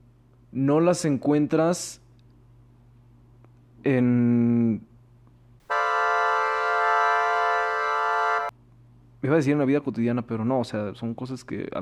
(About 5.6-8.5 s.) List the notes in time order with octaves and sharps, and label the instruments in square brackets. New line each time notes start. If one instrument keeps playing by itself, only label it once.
[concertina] A4 C5 D5 F5 A5 B5